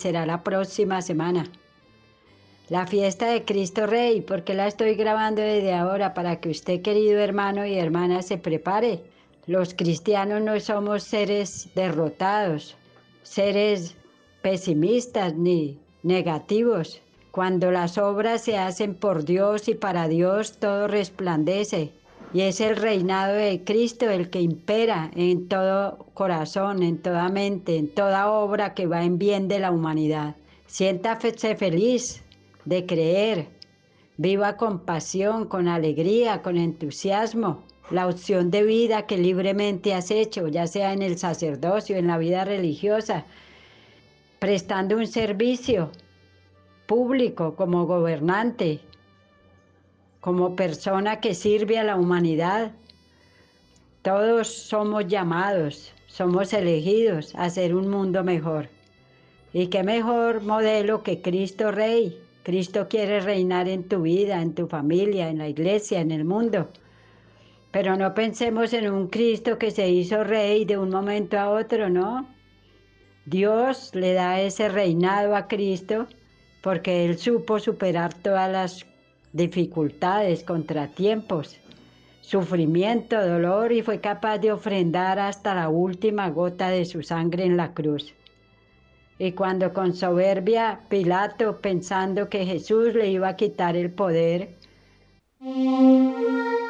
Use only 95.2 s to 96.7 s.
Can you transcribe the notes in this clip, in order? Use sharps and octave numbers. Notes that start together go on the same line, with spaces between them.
C4
A#4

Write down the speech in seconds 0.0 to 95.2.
será la próxima semana. La fiesta de Cristo Rey, porque la estoy grabando desde ahora para que usted, querido hermano y hermana, se prepare. Los cristianos no somos seres derrotados, seres pesimistas ni negativos. Cuando las obras se hacen por Dios y para Dios, todo resplandece. Y es el reinado de Cristo el que impera en todo corazón, en toda mente, en toda obra que va en bien de la humanidad. Siéntase feliz de creer. Viva con pasión, con alegría, con entusiasmo la opción de vida que libremente has hecho, ya sea en el sacerdocio, en la vida religiosa, prestando un servicio público, como gobernante, como persona que sirve a la humanidad. Todos somos llamados, somos elegidos a hacer un mundo mejor. Y qué mejor modelo que Cristo Rey. Cristo quiere reinar en tu vida, en tu familia, en la iglesia, en el mundo. Pero no pensemos en un Cristo que se hizo rey de un momento a otro, ¿no? Dios le da ese reinado a Cristo porque él supo superar todas las dificultades, contratiempos, sufrimiento, dolor y fue capaz de ofrendar hasta la última gota de su sangre en la cruz. Y cuando con soberbia Pilato, pensando que Jesús le iba a quitar el poder,